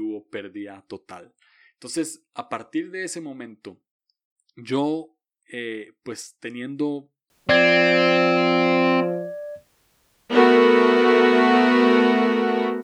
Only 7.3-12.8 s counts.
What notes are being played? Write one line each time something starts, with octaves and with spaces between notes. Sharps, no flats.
F3 C4 D5 G#6
A3 B3 F#4 A#4